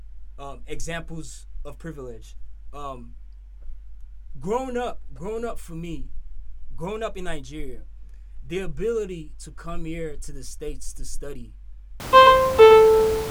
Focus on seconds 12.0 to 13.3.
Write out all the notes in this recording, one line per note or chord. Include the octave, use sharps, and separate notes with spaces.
C5
A4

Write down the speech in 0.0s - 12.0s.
um, examples of privilege. Um, growing up, growing up for me, growing up in Nigeria, the ability to come here to the States to study